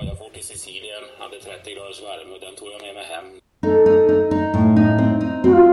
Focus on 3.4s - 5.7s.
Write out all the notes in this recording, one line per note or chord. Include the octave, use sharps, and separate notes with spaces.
D#4 A4
D#4
D#4
D#4
A2
D#4
C4
D#4
C4 F#4
F4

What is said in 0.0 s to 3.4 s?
Jag for till Sicilien, hade 30 graders värme och den tog jag med mig hem.